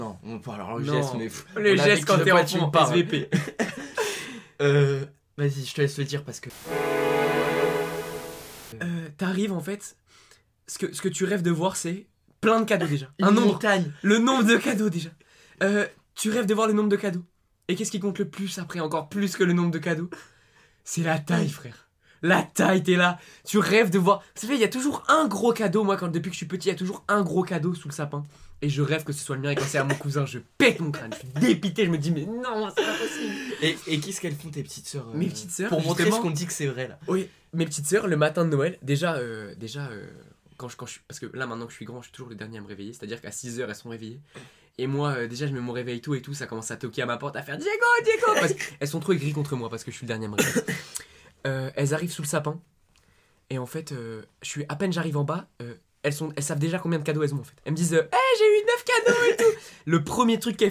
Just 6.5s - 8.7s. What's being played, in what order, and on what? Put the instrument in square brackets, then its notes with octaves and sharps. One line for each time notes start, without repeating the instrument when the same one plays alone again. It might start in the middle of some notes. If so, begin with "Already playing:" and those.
[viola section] D3 E3 B3 G#4 B4